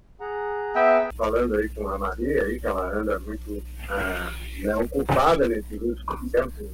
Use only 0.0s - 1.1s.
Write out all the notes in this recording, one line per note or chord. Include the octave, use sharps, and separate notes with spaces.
G#4 F#5 A#5
B3 E5 G5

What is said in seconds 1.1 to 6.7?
falando aí com a Maria aí, que ela anda muito ah, né, ocupada nesses últimos